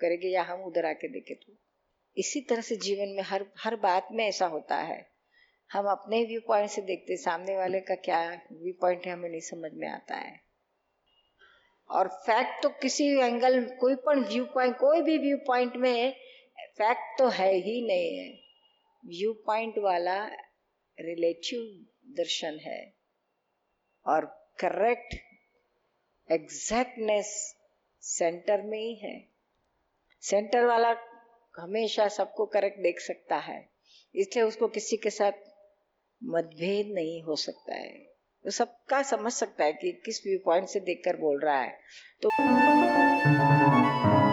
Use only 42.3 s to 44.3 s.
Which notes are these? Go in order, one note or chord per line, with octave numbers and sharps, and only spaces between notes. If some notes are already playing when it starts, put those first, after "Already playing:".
Already playing: A5
C#4
B3
C#4
D4
F4
C#4
D3
C#3
D3
C#3
B2 C#6
B5
G#2
C#3